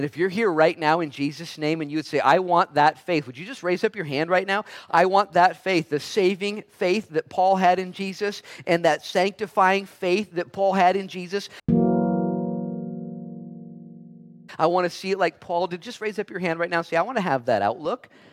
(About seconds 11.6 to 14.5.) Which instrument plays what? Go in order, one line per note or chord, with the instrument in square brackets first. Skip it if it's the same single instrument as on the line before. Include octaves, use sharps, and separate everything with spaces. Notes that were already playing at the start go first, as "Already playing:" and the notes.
[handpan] E3 F#3 A#3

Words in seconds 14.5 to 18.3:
I want to see it like Paul did. Just raise up your hand right now and say, I want to have that outlook.